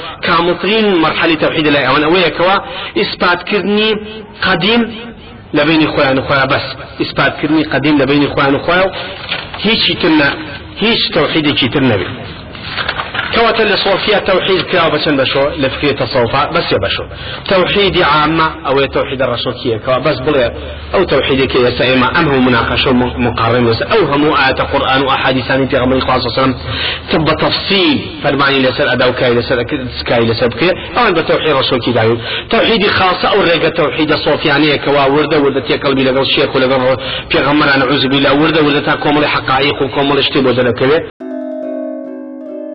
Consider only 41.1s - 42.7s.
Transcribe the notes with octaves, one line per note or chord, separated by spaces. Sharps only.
C4 D#4 F#4 E5
D#5
E5
D#5
C4 D#4 F#4 C#5
C4 D#4 F#4
D#5
C4 D#4 F#4 D5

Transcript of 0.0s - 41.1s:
كامطرين مرحلة توحيد الله. أو اويا كوا إثبات كرني قديم لبين إخوان أخويا. بس إثبات كرني قديم لبين إخوان أخويا. هيش تنا هيش توحيد تنا كوات اللي صور فيها توحيد كاو بس بشو لفكية تصوفا بس يبشو توحيد عامة أو توحيد الرسول كي كوا بس بلي أو توحيد كي يسائما أم هو مناقشة مقارنة أو هم آيات قرآن وأحاديث عن في غمر صلى الله عليه وسلم. تبقى تفصيل. فرماني لسر أداو كاي لسر سكاي لسر بكي أو بتوحيد الرسول كي دايو توحيد خاصة أو ريقة توحيد صوفيانية كوا وردة وردة تي قلبي لقل الشيخ ولقل في غمر. أنا عزب الله وردة وردة كومل حقائق وكومل اشتبه ذلك